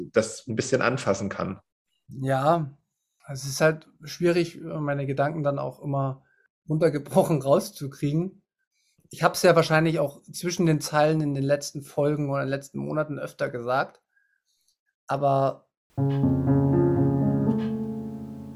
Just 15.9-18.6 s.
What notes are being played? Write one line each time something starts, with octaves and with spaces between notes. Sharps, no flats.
C#3
F2
C#3
F3
C#3
G#3
A3